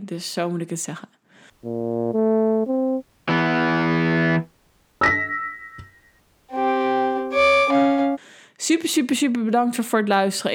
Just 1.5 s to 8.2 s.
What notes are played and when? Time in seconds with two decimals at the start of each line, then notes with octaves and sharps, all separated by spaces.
1.64 A#2
2.13 A3
2.67 C4
3.29 E3 B3
5.01 E6 A#6 B6
6.52 C4 G4
7.32 C#5 D6
7.70 C#4 F5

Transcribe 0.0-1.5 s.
Dus zo moet ik het zeggen.